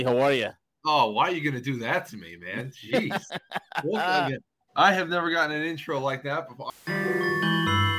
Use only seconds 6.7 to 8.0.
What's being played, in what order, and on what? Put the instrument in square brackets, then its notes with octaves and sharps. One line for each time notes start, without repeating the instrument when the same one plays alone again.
[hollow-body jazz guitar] D#3 F3 G3 [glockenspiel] A6
[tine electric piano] F4 F#4 B4
[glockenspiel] C#6 A6
[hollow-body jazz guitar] E3 [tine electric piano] G#3 [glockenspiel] G6 F#7 G7
[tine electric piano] G2 [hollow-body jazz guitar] B4 [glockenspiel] E6 C7 F#7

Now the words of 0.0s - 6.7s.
How are you? Oh, why are you going to do that to me, man? Jeez. I have never gotten an intro like that before.